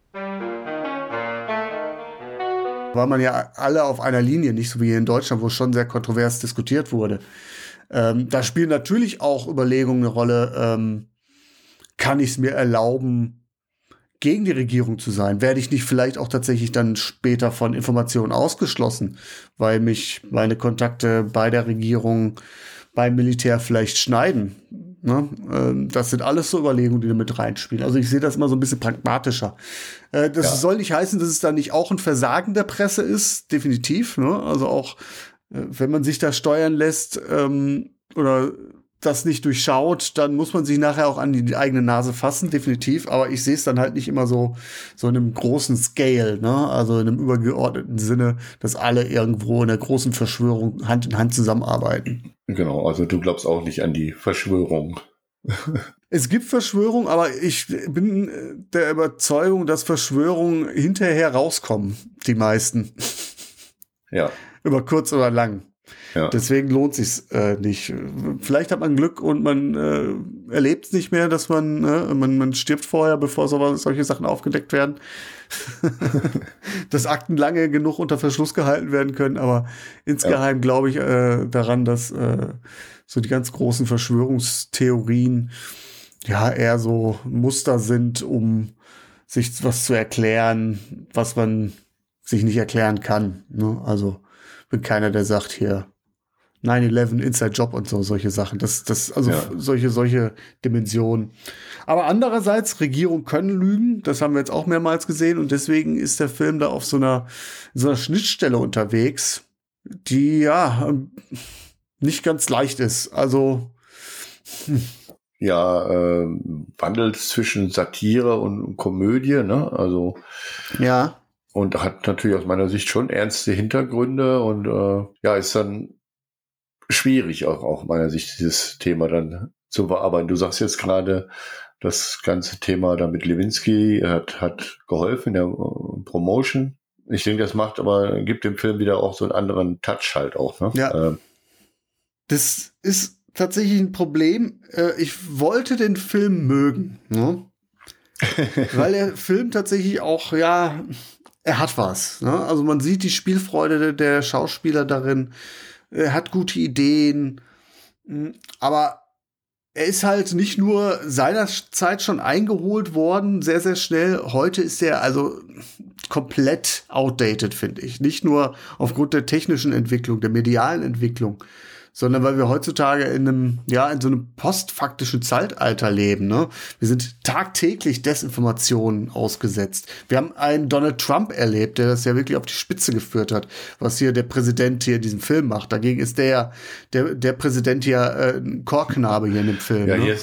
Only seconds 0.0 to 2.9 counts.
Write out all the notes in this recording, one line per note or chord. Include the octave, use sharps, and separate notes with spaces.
G3
A#2
D#3
C#4
A#2
A3
D#3
A#3
B2
F#4
B3